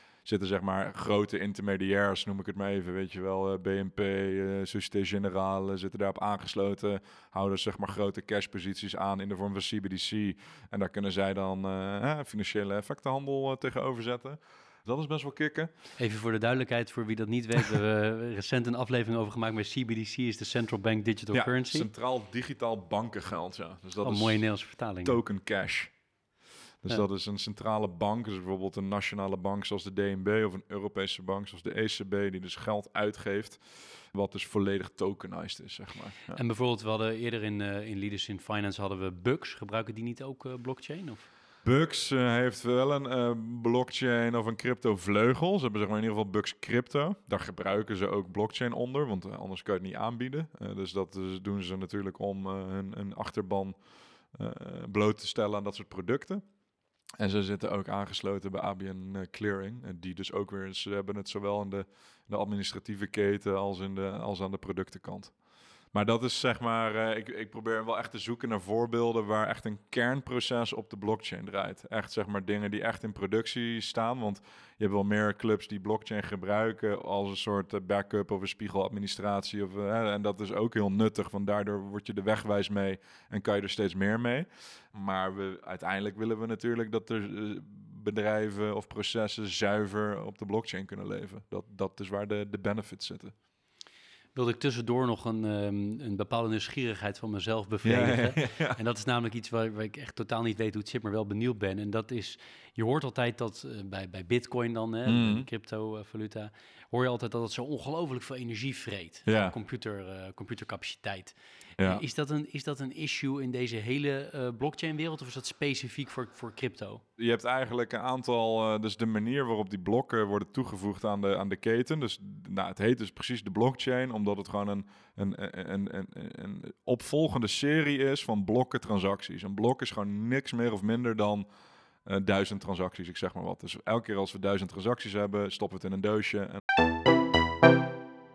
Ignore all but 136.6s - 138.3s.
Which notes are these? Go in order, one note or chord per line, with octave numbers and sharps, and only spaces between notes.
G5
E2 A5
C3 E3 B5
E2 B5
C3 E3 G5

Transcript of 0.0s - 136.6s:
zitten zeg maar grote intermediairs, noem ik het maar even, weet je wel, BNP, uh, Société Générale zitten daarop aangesloten, houden zeg maar grote cashposities aan in de vorm van CBDC en daar kunnen zij dan uh, financiële effectenhandel tegenover zetten. Dat is best wel kicken. Even voor de duidelijkheid, voor wie dat niet weet, we hebben recent een aflevering over gemaakt met CBDC, is de Central Bank Digital ja, Currency. Centraal digitaal bankengeld, ja. Dus dat oh, is mooie Nederlandse vertaling. Token cash. Dus Ja. dat is een centrale bank, dus bijvoorbeeld een nationale bank zoals de DNB of een Europese bank zoals de ECB, die dus geld uitgeeft, wat dus volledig tokenized is, zeg maar. Ja. En bijvoorbeeld, we hadden eerder in, eh in Leaders in Finance hadden we Bucks. Gebruiken die niet ook eh, blockchain? Of? Bux eh, heeft wel een blockchain of een crypto vleugel. Ze hebben zeg maar in ieder geval Bux Crypto. Daar gebruiken ze ook blockchain onder, want anders kan je het niet aanbieden. Dus dat doen ze natuurlijk om hun, hun achterban bloot te stellen aan dat soort producten. En ze zitten ook aangesloten bij ABN eh, Clearing. En die dus ook weer, ze hebben het zowel in de, de administratieve keten als, in de, als aan de productenkant. Maar dat is zeg maar, eh, ik, ik probeer wel echt te zoeken naar voorbeelden waar echt een kernproces op de blockchain draait. Echt zeg maar dingen die echt in productie staan. Want je hebt wel meer clubs die blockchain gebruiken als een soort eh, backup of een spiegeladministratie. Of, eh, en dat is ook heel nuttig, want daardoor word je er wegwijs mee en kan je er steeds meer mee. Maar we, uiteindelijk willen we natuurlijk dat er bedrijven of processen zuiver op de blockchain kunnen leven. Dat, dat is waar de, de benefits zitten. Wilde ik tussendoor nog een, ehm, een bepaalde nieuwsgierigheid van mezelf bevredigen. En dat is namelijk iets waar, waar ik echt totaal niet weet hoe het zit, maar wel benieuwd ben. En dat is, je hoort altijd dat eh, bij, bij Bitcoin dan, hè, de cryptovaluta, hoor je altijd dat het zo ongelooflijk veel energie vreet. Ja. Computer, eh, computercapaciteit. Ja. Is, dat een, is dat een issue in deze hele eh, blockchain-wereld of is dat specifiek voor, voor crypto? Je hebt eigenlijk een aantal, eh, dus de manier waarop die blokken worden toegevoegd aan de, aan de keten. Dus nou, het heet dus precies de blockchain, omdat het gewoon een, een, een, een, een, opvolgende serie is van blokken transacties. Een blok is gewoon niks meer of minder dan eh, duizend transacties, ik zeg maar wat. Dus elke keer als we duizend transacties hebben, stoppen we het in een doosje en